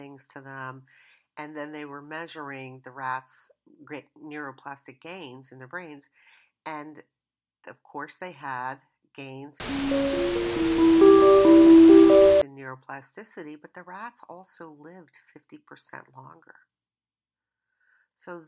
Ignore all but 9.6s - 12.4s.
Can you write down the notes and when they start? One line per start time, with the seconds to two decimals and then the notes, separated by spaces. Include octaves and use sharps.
9.69 C#4
9.91 C#5
10.13 F4
10.35 A#4
10.56 E4
10.78 E4
11.01 G4
11.22 D5
11.45 E4
11.67 E4
11.89 G4
12.10 D5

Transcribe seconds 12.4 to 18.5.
in neuroplasticity, but the rats also lived 50% longer. So